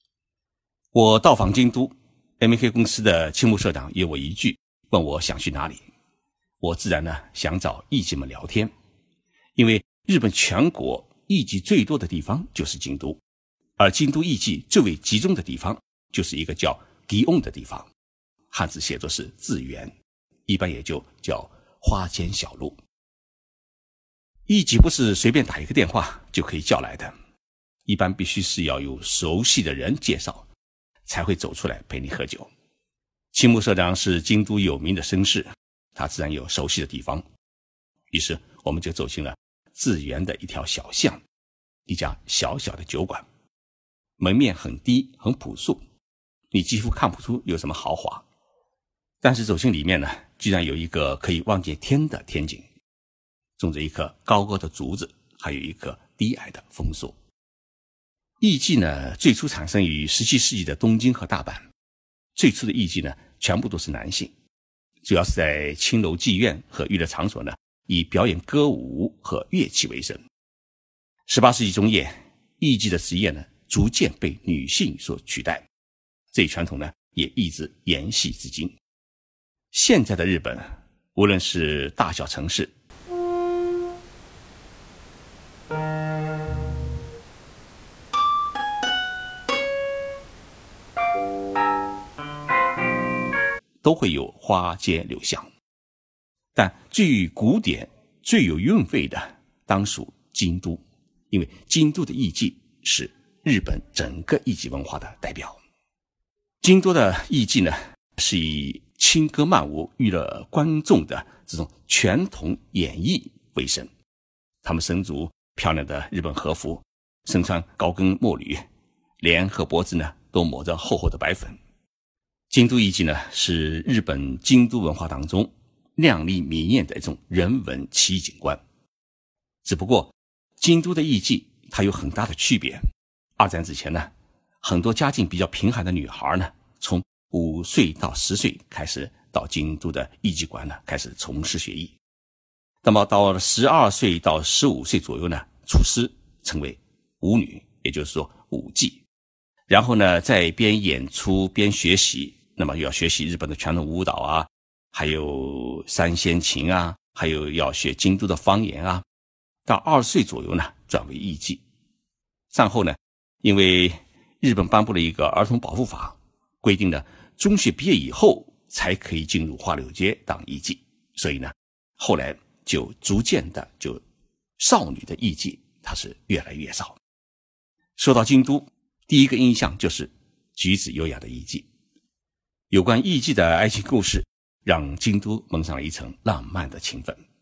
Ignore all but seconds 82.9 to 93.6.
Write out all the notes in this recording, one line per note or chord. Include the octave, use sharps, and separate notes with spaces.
F4
D#3 A#4
D2 B2
D6
G#5
F#5
C#5
F5 D6
G2
G#5 A#5 E6
D3
C4 F4 B4
B1 F3 G4
A#4 C#5